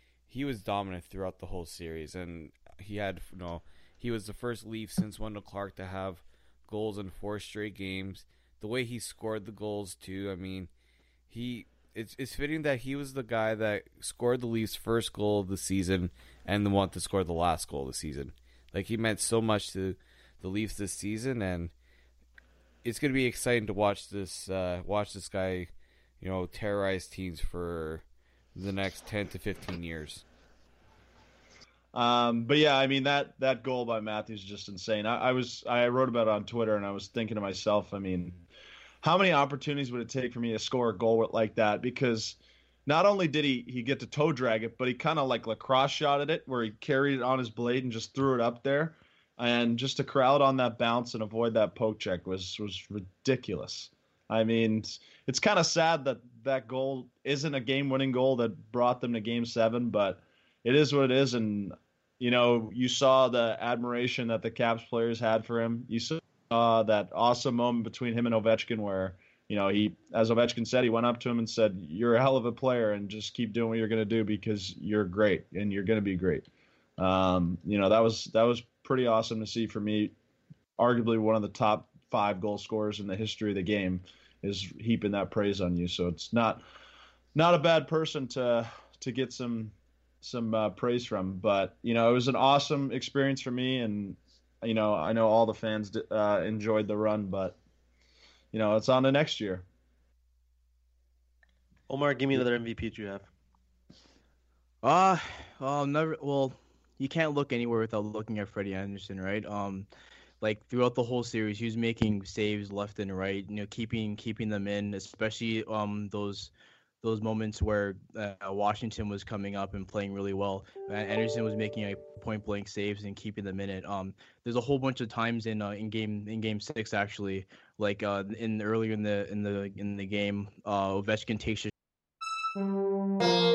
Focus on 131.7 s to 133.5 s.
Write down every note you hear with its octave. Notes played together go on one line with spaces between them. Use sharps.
E6
G3
F3 A#3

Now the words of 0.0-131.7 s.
he was dominant throughout the whole series, and he had you know he was the first Leaf since Wendel Clark to have goals in four straight games. The way he scored the goals too, I mean, he it's it's fitting that he was the guy that scored the Leafs' first goal of the season and the one to score the last goal of the season. Like he meant so much to the Leafs this season, and it's going to be exciting to watch this uh, watch this guy you know, terrorize teams for the next 10 to 15 years. Um, but yeah, I mean that that goal by Matthews is just insane. I, I, was I wrote about it on Twitter and I was thinking to myself, I mean, how many opportunities would it take for me to score a goal like that? Because not only did he he get to toe drag it, but he kind of like lacrosse shot at it, where he carried it on his blade and just threw it up there, and just to crowd on that bounce and avoid that poke check was was ridiculous. I mean, it's, kind of sad that that goal isn't a game winning goal that brought them to Game Seven, but it is what it is, and you know you saw the admiration that the Caps players had for him. You saw that awesome moment between him and Ovechkin where you know, he, as Ovechkin said, he went up to him and said, "You're a hell of a player, and just keep doing what you're going to do because you're great and you're going to be great." Um, you know, that was that was pretty awesome to see for me. Arguably one of the top five goal scorers in the history of the game is heaping that praise on you. So it's not not a bad person to to get some some uh, praise from. But you know, it was an awesome experience for me, and you know, I know all the fans uh, enjoyed the run, but you know, it's on to next year. Omar, give me another MVP you have. Uh, well, never. Well, you can't look anywhere without looking at Freddie Andersen, right? Um, like throughout the whole series, he was making saves left and right. You know, keeping keeping them in, especially um those those moments where uh, Washington was coming up and playing really well. Uh, Andersen was making a point blank saves and keeping them in it. Um, there's a whole bunch of times in uh, in game in game six actually, like uh, in earlier in the in the in the game, uh, Ovechkin takes a